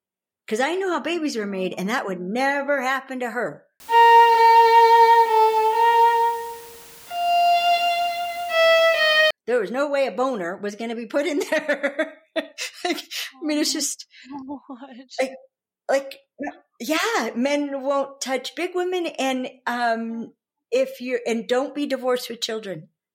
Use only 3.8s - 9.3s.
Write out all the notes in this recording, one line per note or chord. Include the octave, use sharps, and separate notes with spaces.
A#4
A#4
A4
A#4
F5
E5
D#5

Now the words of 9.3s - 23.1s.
There was no way a boner was going to be put in there. like, I mean, it's just What? like, yeah, men won't touch big women. And, um, if you're, and don't be divorced with children.